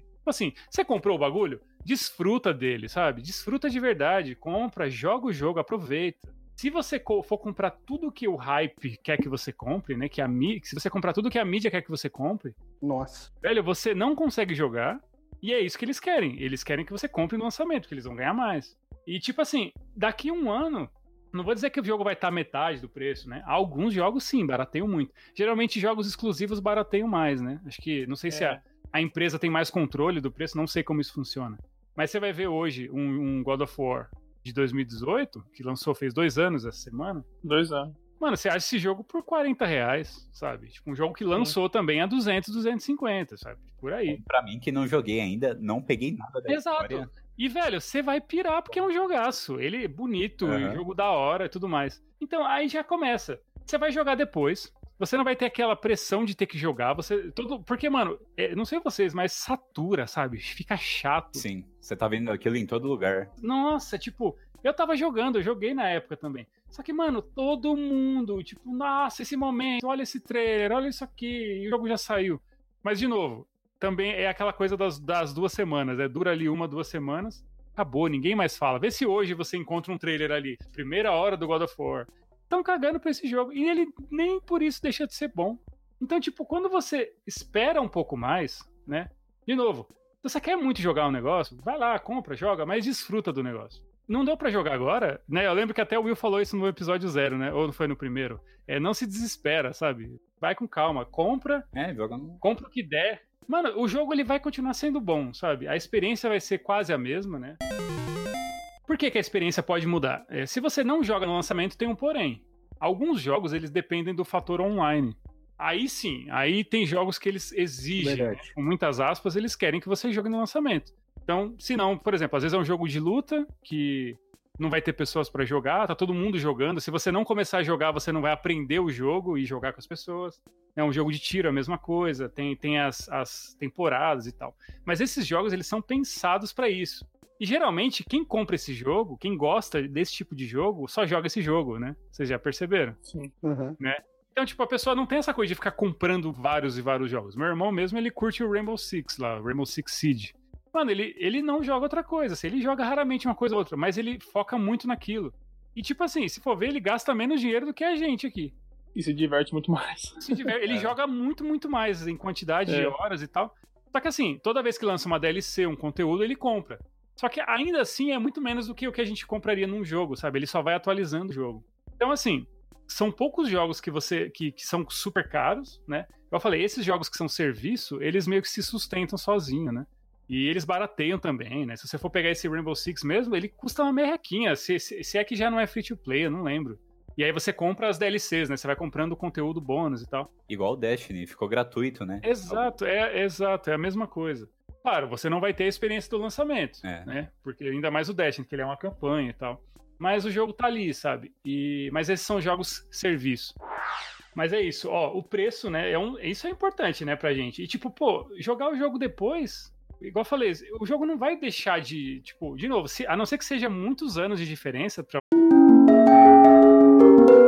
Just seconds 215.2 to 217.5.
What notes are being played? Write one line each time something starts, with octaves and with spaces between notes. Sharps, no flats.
E4
C#4
A#3
G#4 E5
C#4 G5
G#4
C#4 E5
G#4
C#4
G4 A#4
B3
B4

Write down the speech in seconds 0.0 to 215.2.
Tipo assim, você comprou o bagulho? Desfruta dele, sabe? Desfruta de verdade. Compra, joga o jogo, aproveita. Se você for comprar tudo que o hype quer que você compre, né? Que a mídia, se você comprar tudo que a mídia quer que você compre, nossa, velho, você não consegue jogar. E é isso que eles querem. Eles querem que você compre no lançamento, que eles vão ganhar mais. E tipo assim, daqui um ano, não vou dizer que o jogo vai estar metade do preço, né? Alguns jogos sim, barateiam muito. Geralmente jogos exclusivos barateiam mais, né? Acho que não sei é. se a a empresa tem mais controle do preço, não sei como isso funciona. Mas você vai ver hoje um, um God of War de 2018, que lançou fez dois anos essa semana. Dois anos. Mano, você acha esse jogo por 40 reais, sabe? Tipo, um jogo que lançou Sim. também a 200, 250, sabe? Por aí. Pra mim, que não joguei ainda, não peguei nada da Exato. História. E, velho, você vai pirar porque é um jogaço. Ele é bonito, uhum. jogo da hora e tudo mais. Então, aí já começa. Você vai jogar depois, você não vai ter aquela pressão de ter que jogar, você. Tudo, porque, mano, é, não sei vocês, mas satura, sabe? Fica chato. Sim, você tá vendo aquilo em todo lugar. Nossa, tipo, eu tava jogando, eu joguei na época também. Só que, mano, todo mundo, tipo, nossa, esse momento, olha esse trailer, olha isso aqui, e o jogo já saiu. Mas, de novo, também é aquela coisa das, das duas semanas, é dura ali uma, duas semanas, acabou, ninguém mais fala. Vê se hoje você encontra um trailer ali, primeira hora do God of War, estão cagando pra esse jogo. E ele nem por isso deixa de ser bom. Então, tipo, quando você espera um pouco mais, né? De novo, você quer muito jogar um negócio, vai lá, compra, joga, mas desfruta do negócio. Não deu para jogar agora, né? Eu lembro que até o Will falou isso no episódio zero, né? Ou não foi no primeiro. É, não se desespera, sabe? Vai com calma, compra, é, joga no... compra o que der. Mano, o jogo ele vai continuar sendo bom, sabe? A experiência vai ser quase a mesma, né? Por que, que a experiência pode mudar? É, se você não joga no lançamento, tem um porém. Alguns jogos eles dependem do fator online. Aí sim, aí tem jogos que eles exigem, né, com muitas aspas, eles querem que você jogue no lançamento. Então, se não, por exemplo, às vezes é um jogo de luta que não vai ter pessoas para jogar, tá todo mundo jogando. Se você não começar a jogar, você não vai aprender o jogo e jogar com as pessoas. É um jogo de tiro, a mesma coisa. Tem, tem as, as temporadas e tal. Mas esses jogos, eles são pensados para isso. E geralmente, quem compra esse jogo, quem gosta desse tipo de jogo, só joga esse jogo, né? Vocês já perceberam? Sim. Uhum. Né? Então, tipo, a pessoa não tem essa coisa de ficar comprando vários e vários jogos. Meu irmão mesmo, ele curte o Rainbow Six lá, Rainbow Six Siege. Mano, ele, ele não joga outra coisa. Assim, ele joga raramente uma coisa ou outra, mas ele foca muito naquilo. E, tipo assim, se for ver, ele gasta menos dinheiro do que a gente aqui. E se diverte muito mais. Se diverte, ele é. joga muito, muito mais em quantidade é. de horas e tal. Só que assim, toda vez que lança uma DLC, um conteúdo, ele compra. Só que ainda assim é muito menos do que o que a gente compraria num jogo, sabe? Ele só vai atualizando o jogo. Então, assim, são poucos jogos que você que, que são super caros, né? Eu falei, esses jogos que são serviço, eles meio que se sustentam sozinho, né? E eles barateiam também, né? Se você for pegar esse Rainbow Six mesmo, ele custa uma merrequinha. Se, se, se é que já não é free to play, eu não lembro. E aí você compra as DLCs, né? Você vai comprando o conteúdo bônus e tal. Igual o Destiny, ficou gratuito, né? Exato, é, é exato, é a mesma coisa. Claro, você não vai ter a experiência do lançamento, é. né? Porque ainda mais o Destiny, que ele é uma campanha e tal. Mas o jogo tá ali, sabe? E mas esses são jogos serviço. Mas é isso, ó, o preço, né? É um, isso é importante, né, pra gente. E tipo, pô, jogar o jogo depois, igual eu falei, o jogo não vai deixar de, tipo, de novo, se, a não ser que seja muitos anos de diferença para